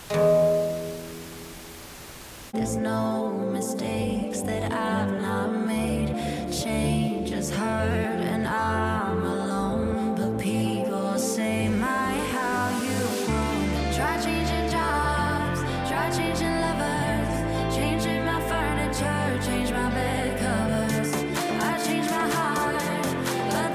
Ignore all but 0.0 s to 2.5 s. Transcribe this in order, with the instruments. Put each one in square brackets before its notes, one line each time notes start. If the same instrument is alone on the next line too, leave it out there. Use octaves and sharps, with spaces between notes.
[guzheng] E2 G#3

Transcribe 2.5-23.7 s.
There's no mistakes that I've not made. Change has hurt, and I'm